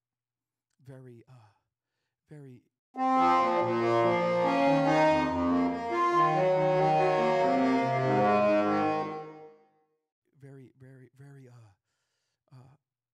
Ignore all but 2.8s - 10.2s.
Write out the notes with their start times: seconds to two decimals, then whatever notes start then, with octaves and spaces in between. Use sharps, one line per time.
2.97 C4
3.17 F3
3.39 A#2
3.61 A#2
3.81 A#3
4.03 F3
4.23 A#3
4.44 C#4
4.66 D#3
4.86 D#4
5.07 F2
5.29 F2
5.50 A#3
5.71 A#3
5.92 F4
6.13 D#3
6.34 F#3
6.54 D#3
6.76 D#3
6.97 F#3
7.18 A#3
7.39 C3
7.60 A#3
7.82 C3
8.03 G#2
8.23 G#3
8.44 G#2
8.65 D#3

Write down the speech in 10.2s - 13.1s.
very, very, very, uh, uh,